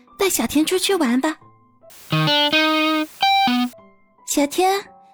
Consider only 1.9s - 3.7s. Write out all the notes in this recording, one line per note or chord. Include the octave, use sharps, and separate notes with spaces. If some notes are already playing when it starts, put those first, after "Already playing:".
D#3
D4
D#4
G5
B3